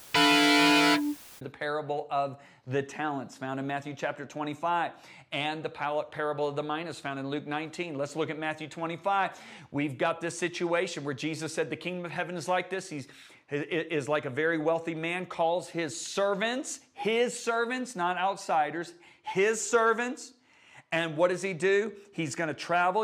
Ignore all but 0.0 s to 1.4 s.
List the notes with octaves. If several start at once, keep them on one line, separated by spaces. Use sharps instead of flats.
D4 E4 A4 B4 F5 F#6